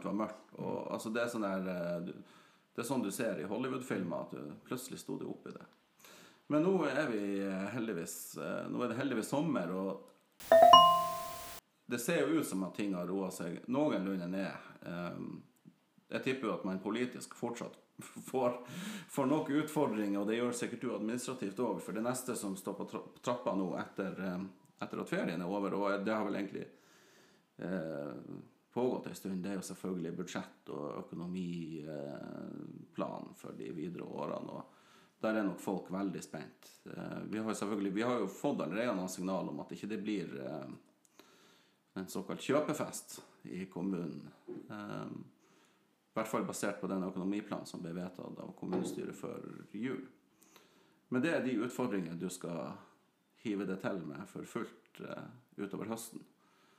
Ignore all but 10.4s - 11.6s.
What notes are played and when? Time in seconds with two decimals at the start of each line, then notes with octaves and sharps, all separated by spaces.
10.52 E5
10.62 F5
10.73 C6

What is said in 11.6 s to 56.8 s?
det ser jo ut som at ting har roa seg noenlunde ned. Jeg tipper jo at man politisk fortsatt får, får nok utfordringer, og det gjør sikkert du administrativt òg, for det neste som står på trappa nå etter, etter at ferien er over, og det har vel egentlig eh, pågått en stund, det er jo selvfølgelig budsjett og økonomiplan for de videre årene. og der er nok folk veldig spent. Eh, Vi har, selvfølgelig, vi har jo fått allerede noen signal om at ikke det blir eh, en såkalt kjøpefest i kommunen. Eh, I hvert fall basert på den økonomiplanen som ble vedtatt av kommunestyret før jul. Men det er de utfordringene du skal hive det til med for fullt uh, utover høsten.